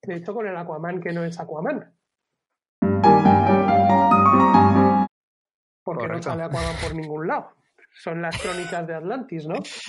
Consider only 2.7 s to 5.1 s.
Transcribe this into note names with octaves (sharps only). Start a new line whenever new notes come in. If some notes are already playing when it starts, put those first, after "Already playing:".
G2
D#3 G3 A#3 G#5
G2 G5
G3 C#4 G5
G2 F5
G3 C#4 A#5
G2 D#6
C#6
G3 C4
A#5
G2 G#5
G3 C4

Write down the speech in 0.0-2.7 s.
De hecho, con el Aquaman que no es Aquaman.